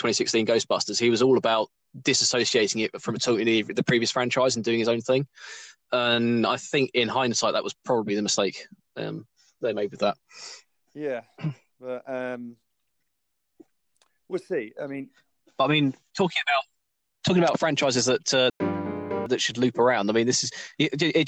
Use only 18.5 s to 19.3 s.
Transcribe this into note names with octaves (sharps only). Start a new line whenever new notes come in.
G2 F3 G3
G#3
G3 A#3